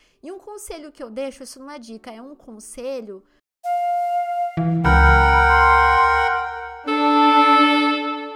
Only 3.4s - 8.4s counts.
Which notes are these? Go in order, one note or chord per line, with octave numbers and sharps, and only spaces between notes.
F5
E3
C#2 A#4 F#5 G5 B5
C6
D4 A4